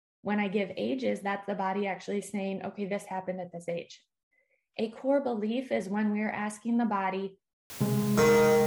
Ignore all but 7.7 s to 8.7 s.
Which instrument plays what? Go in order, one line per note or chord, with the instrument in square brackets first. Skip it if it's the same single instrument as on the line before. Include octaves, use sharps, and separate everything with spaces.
[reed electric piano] C3 G#3
[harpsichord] D#3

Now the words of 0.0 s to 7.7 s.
when I give ages, that's the body actually saying, okay, this happened at this age. A core belief is when we're asking the body,